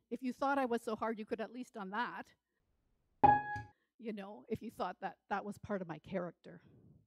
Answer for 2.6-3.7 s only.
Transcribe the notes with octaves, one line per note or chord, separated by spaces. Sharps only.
G#5